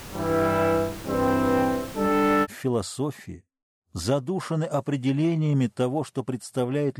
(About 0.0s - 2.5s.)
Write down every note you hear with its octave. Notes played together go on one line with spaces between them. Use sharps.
G2 E3 G3 E4
G2 E3 G3 C4
G3 D4 A4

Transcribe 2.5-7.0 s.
в философии, задушены определениями того, что представляет